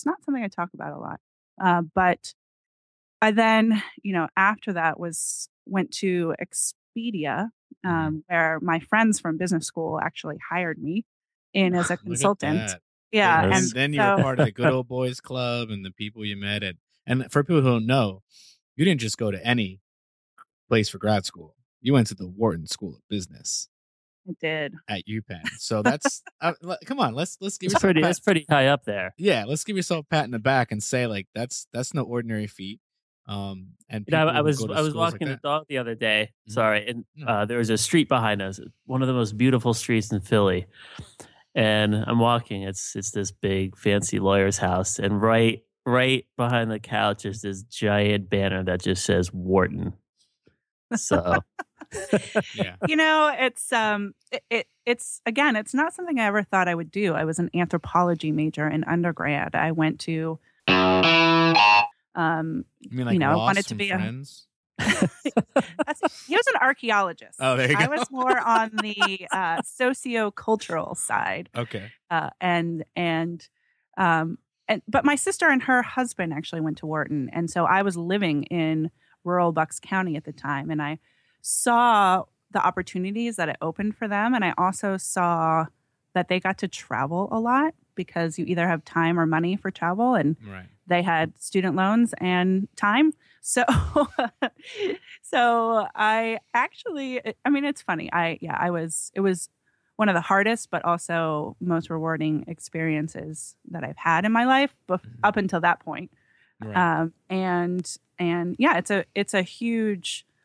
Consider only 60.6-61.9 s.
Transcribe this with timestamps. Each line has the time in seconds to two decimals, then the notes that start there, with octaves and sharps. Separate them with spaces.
60.69 F#2
61.04 E3
61.56 G#5 A#5